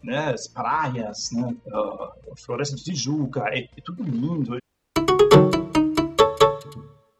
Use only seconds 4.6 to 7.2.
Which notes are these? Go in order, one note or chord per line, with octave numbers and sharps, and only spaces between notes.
E4
F#4
G#4
D#3 F#3 C4 F#4 A4
E4
D#4
E4
A4 C#5
A4 C#5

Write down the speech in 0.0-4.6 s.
né? As praias, né? Uh, Floresta de Tijuca, é, é, tudo lindo,